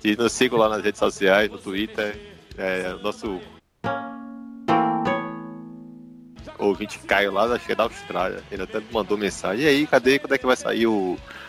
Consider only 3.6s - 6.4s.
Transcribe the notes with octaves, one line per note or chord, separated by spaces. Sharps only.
A#3 C#4
E3 A3 A#3 C4
B3 C#5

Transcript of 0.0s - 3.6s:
E nos sigam lá nas redes sociais, no Twitter. É, nosso